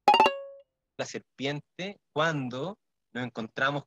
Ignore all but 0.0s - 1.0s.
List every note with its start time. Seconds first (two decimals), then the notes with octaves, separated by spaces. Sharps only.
0.08 G#5
0.14 A#5
0.20 A5
0.26 C#5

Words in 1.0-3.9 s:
la serpiente cuando nos encontramos